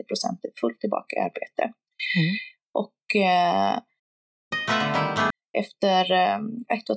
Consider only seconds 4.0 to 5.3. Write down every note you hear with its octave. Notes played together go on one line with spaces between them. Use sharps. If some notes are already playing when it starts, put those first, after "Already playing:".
D#5
A3 B3 F4 B4 E5 F#5
D3
D#3 G3 E4
G3 A3 B3 D4 G#4